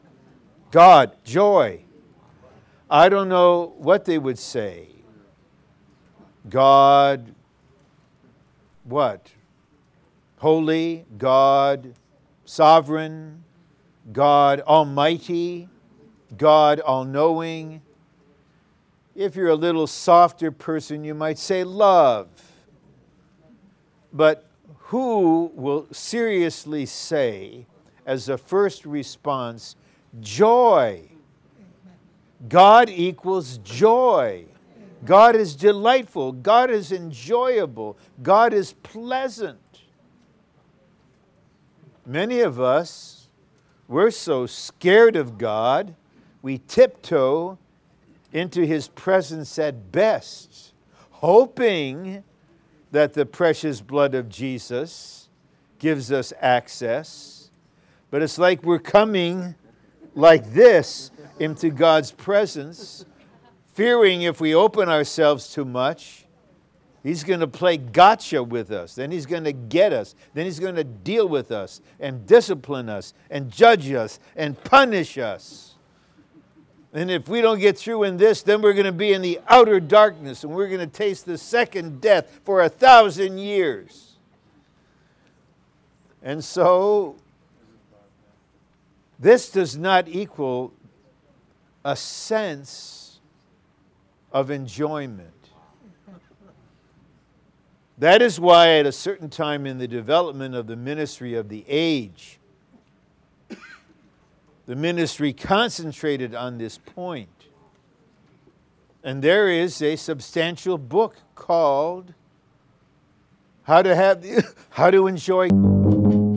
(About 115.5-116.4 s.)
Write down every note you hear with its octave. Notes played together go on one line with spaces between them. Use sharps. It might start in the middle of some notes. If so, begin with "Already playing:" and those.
Already playing: G2
G1
G#2
G#3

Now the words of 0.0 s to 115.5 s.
God, joy. I don't know what they would say. God, what? Holy, God, sovereign, God Almighty, God All Knowing. If you're a little softer person, you might say love. But who will seriously say, as a first response, joy? God equals joy. God is delightful. God is enjoyable. God is pleasant. Many of us, we're so scared of God, we tiptoe into His presence at best, hoping that the precious blood of Jesus gives us access. But it's like we're coming like this into God's presence, fearing if we open ourselves too much, He's going to play gotcha with us. Then he's going to get us. Then he's going to deal with us and discipline us and judge us and punish us. And if we don't get through in this, then we're going to be in the outer darkness and we're going to taste the second death for a thousand years. And so, this does not equal a sense of enjoyment. That is why, at a certain time in the development of the ministry of the age, the ministry concentrated on this point. And there is a substantial book called How to, have how to Enjoy